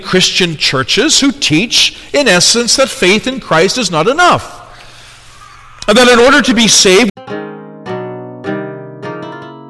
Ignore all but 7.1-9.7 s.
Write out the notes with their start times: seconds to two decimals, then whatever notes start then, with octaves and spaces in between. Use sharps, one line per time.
7.17 C4
7.27 D#3 G#3 C4 C#4
7.86 B2 F#3 B3 D4
8.44 C3 D#3 G3
9.03 C#3 F3 A#3 D#4
9.22 E4
9.32 F4
9.42 E4